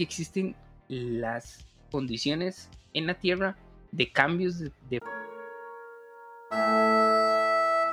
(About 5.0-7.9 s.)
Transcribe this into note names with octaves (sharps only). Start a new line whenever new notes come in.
A#4 C#5
A2 E5 G#5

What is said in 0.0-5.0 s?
que existen las condiciones en la Tierra de cambios de,